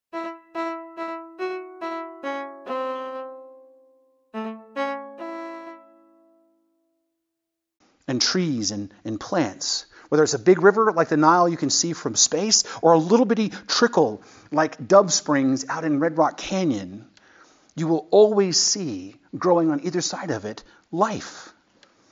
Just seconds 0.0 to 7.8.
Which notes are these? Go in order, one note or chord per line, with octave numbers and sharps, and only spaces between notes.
E4
E4
E4
F#4
E4
C#4
C4
A3
C#4
E4